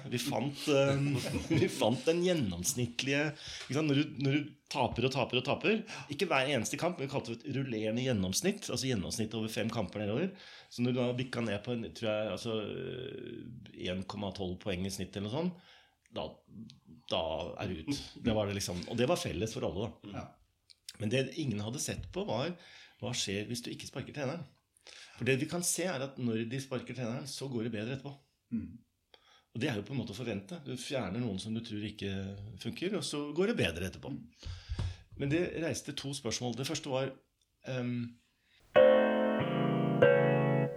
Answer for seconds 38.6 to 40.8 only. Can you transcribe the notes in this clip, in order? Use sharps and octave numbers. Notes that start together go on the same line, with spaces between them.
A3 C4 D#4 F#4 C5 D5
C#3 E3 G3 A#3
C#3 E3 A3 C#4 F#4 B4 C#5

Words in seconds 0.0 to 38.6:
Vi fant, eh, vi fant den gjennomsnittlige? Når, du, når du taper og taper og taper Ikke hver eneste kamp, men vi kalte det et rullerende gjennomsnitt. Altså gjennomsnitt over fem kamper nedover. Så når du da bikka ned på en, tror jeg, altså, eh, 1,12 poeng i snitt eller noe sånt, da, da er du ut. Det var det liksom, og det var felles for alle. da Ja. men det ingen hadde sett på, var hva skjer hvis du ikke sparker treneren. For det vi kan se, er at når de sparker treneren, så går det bedre etterpå. Og det er jo på en måte å forvente. Du fjerner noen som du tror ikke funker, og så går det bedre etterpå. Men det reiste to spørsmål. Det første var um,